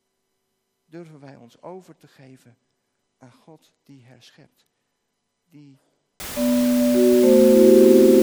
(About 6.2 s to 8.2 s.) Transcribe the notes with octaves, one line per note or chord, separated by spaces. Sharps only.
B3 D5
B3
D5
F#4
A3 C5
E4 F#4
G4
C4